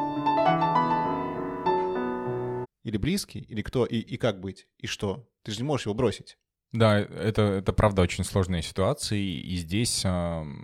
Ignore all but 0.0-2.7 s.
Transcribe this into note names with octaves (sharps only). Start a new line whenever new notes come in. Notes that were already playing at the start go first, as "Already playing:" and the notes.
Already playing: D3 D4 A5
D3
A5
E5
E3 F#5
A5
B3 B5
A5
F#2
F#2
F#3 A5
B3
B2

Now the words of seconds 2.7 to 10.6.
или близкий, или кто, и, и как быть, и что? Ты же не можешь его бросить. Да, это, это правда очень сложные ситуации, и здесь э,